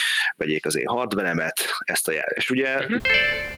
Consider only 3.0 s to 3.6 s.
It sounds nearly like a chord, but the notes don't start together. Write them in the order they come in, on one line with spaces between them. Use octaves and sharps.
C5 A4 D5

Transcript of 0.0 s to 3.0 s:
vegyék az én hardveremet, ezt a jel. És ugye Mhm.